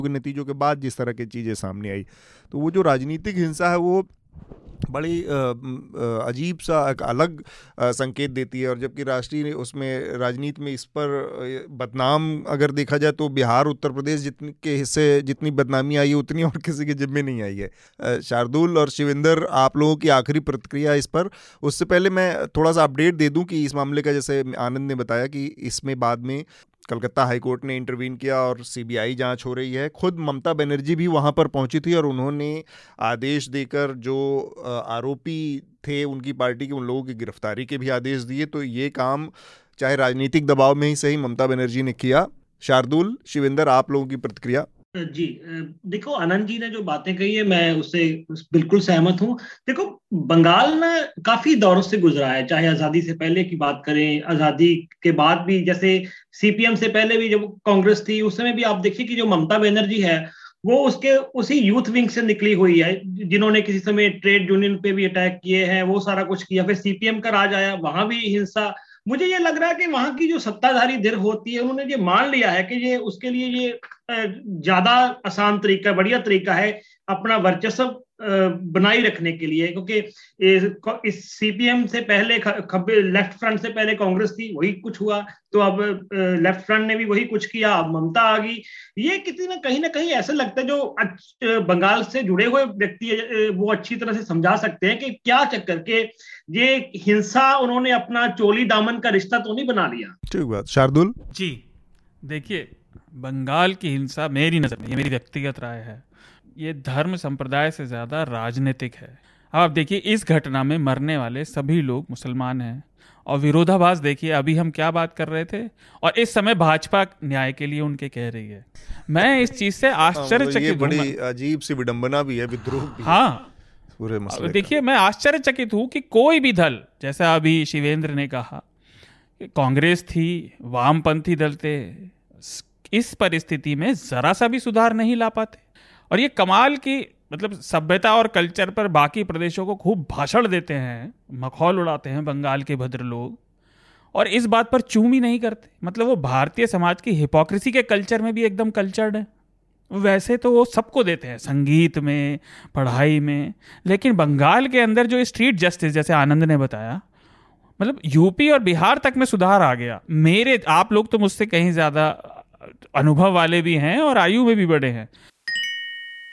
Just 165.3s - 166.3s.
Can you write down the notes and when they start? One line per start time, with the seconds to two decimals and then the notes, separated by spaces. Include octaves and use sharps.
165.48 A#6
165.56 F#7
165.63 C#7